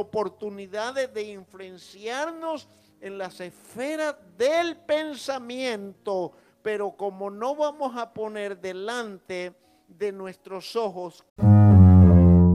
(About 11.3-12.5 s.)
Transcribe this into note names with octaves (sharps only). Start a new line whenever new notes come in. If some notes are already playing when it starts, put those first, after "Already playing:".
G#2
F#2
F2